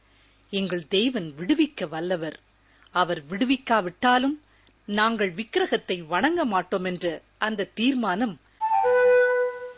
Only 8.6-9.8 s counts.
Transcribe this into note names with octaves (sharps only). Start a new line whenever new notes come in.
A5
G5
B4